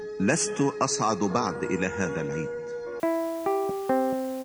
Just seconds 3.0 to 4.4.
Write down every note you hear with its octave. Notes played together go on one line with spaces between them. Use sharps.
E4
G4
C4